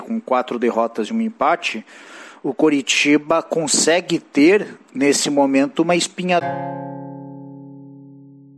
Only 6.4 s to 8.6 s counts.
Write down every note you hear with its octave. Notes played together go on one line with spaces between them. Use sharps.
C#3 F3